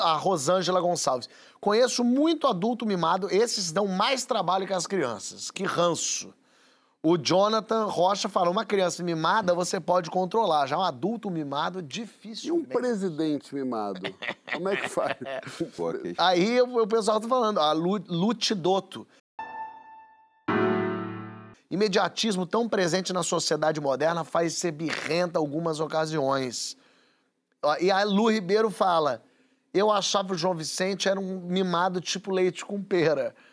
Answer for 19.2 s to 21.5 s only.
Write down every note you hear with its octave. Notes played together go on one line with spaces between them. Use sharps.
A5
A2 F#3 G#3 A3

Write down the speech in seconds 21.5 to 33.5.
Imediatismo tão presente na sociedade moderna faz ser birrenta algumas ocasiões. E a Lu Ribeiro fala: eu achava que o João Vicente era um mimado tipo leite com pera.